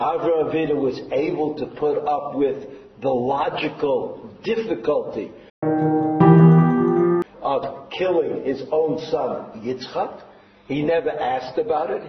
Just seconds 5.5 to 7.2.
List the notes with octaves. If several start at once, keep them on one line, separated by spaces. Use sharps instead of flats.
D#3
D#3
D#3
E3 G4
B3
G4
F3
F3